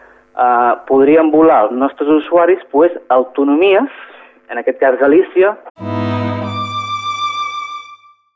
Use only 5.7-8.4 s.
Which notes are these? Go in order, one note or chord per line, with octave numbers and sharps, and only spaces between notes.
G#2 B3 D#4 E4
D6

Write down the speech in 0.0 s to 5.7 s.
eh, podríem volar els nostres usuaris pues, autonomies, en aquest cas Galícia,